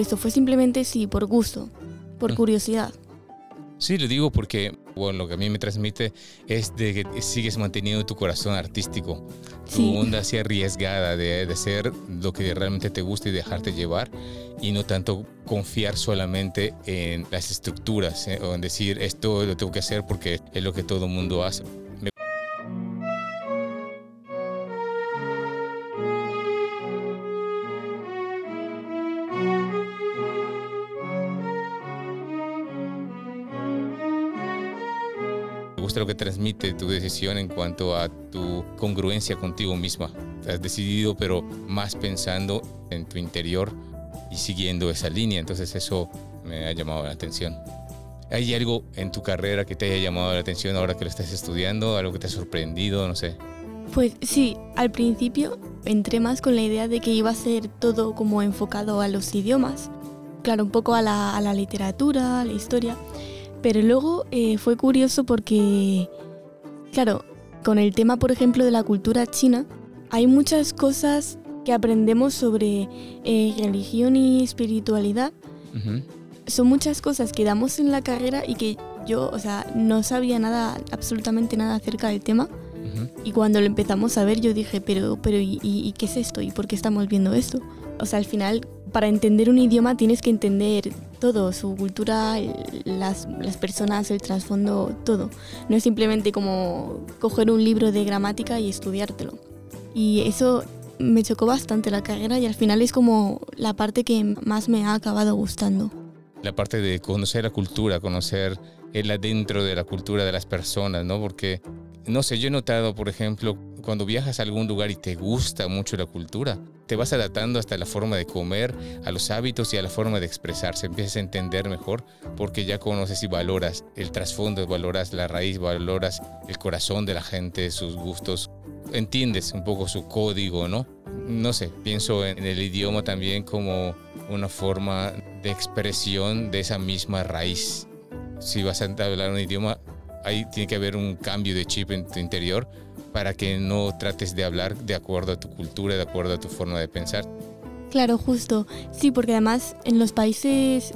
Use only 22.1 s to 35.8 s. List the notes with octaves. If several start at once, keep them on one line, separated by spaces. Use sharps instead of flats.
D#5
A#2 F#3
E5
A#2 G#3 C#5
B2 F#3 C#5
A#4
C#3 G#3
A#2 G#3 G#4
B2 F#3
G#4
A#2 G#3
F#4
A#2 G#3 E4
E4
B2 F#3 F#4
G#4
B2 G#3
C#3 F#3 C#5
A#4
C#3 G#3 F#4
D#4
C#3 F#3 C#4
B3
B2 G#3 C#4
D#4
C#3 G#3 F#4
A#4
B2 G#3 G#4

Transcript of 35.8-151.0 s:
gusta lo que transmite tu decisión en cuanto a tu congruencia contigo misma. Has decidido, pero más pensando en tu interior y siguiendo esa línea. Entonces eso me ha llamado la atención. ¿Hay algo en tu carrera que te haya llamado la atención ahora que lo estás estudiando? ¿Algo que te ha sorprendido? No sé. Pues sí, al principio entré más con la idea de que iba a ser todo como enfocado a los idiomas. Claro, un poco a la, a la literatura, a la historia. Pero luego eh, fue curioso porque, claro, con el tema, por ejemplo, de la cultura china, hay muchas cosas que aprendemos sobre eh, religión y espiritualidad son muchas cosas que damos en la carrera y que yo, o sea, no sabía nada, absolutamente nada acerca del tema. Y cuando lo empezamos a ver, yo dije, pero, pero ¿y, qué es esto? ¿Y por qué estamos viendo esto? O sea, al final, para entender un idioma tienes que entender todo, su cultura, las, las personas, el trasfondo, todo. No es simplemente como coger un libro de gramática y estudiártelo. Y eso me chocó bastante la carrera y al final es como la parte que más me ha acabado gustando la parte de conocer la cultura, conocer el adentro de la cultura de las personas, ¿no? Porque, no sé, yo he notado, por ejemplo, cuando viajas a algún lugar y te gusta mucho la cultura, te vas adaptando hasta la forma de comer, a los hábitos y a la forma de expresarse. Empiezas a entender mejor porque ya conoces y valoras el trasfondo, valoras la raíz, valoras el corazón de la gente, sus gustos. Entiendes un poco su código, ¿no? No sé, pienso en el idioma también como una forma de expresión de esa misma raíz. Si vas a hablar un idioma, ahí tiene que haber un cambio de chip en tu interior para que no trates de hablar de acuerdo a tu cultura, de acuerdo a tu forma de pensar. Claro, justo. Sí, porque además en los países